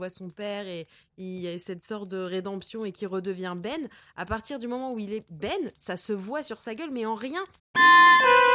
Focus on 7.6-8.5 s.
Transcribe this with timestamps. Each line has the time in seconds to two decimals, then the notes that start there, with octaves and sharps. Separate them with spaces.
7.77 C6 A6
8.23 B4 C5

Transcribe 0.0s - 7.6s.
voit son père et il y a cette sorte de rédemption et qui redevient Ben, à partir du moment où il est Ben, ça se voit sur sa gueule, mais en rien.